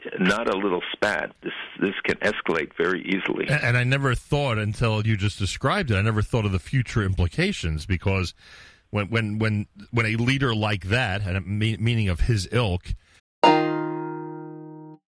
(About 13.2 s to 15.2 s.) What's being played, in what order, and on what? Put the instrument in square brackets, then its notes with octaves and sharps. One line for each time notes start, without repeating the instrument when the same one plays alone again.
[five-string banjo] D#3 E3 F4 F5 A#5